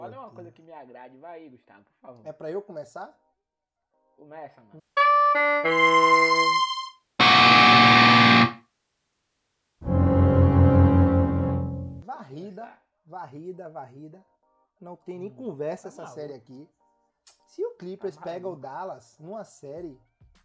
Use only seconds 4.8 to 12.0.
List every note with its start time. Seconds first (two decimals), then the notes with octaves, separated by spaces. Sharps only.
4.97 D5
5.35 D4
5.64 E3 C6
7.20 A#2 F#4
9.84 F1 C2 F#2 G3 C4 C#4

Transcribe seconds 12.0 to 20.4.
Varrida, varrida, varrida. Não tem nem conversa tá essa maluco. série aqui. Se o Clippers Tá pega o. Dallas numa série.